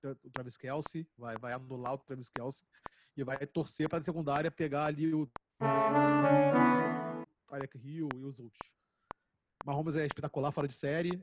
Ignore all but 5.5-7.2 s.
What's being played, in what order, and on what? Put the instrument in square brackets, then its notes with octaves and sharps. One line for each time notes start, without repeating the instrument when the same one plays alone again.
[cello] C#3 [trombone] A3
[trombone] D4
[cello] D3 [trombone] C#4
[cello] E3 [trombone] B3
[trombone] A3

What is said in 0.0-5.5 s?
o Travis Kelsey. Vai, vai anular o Travis Kelsey e vai torcer para a secundária pegar ali o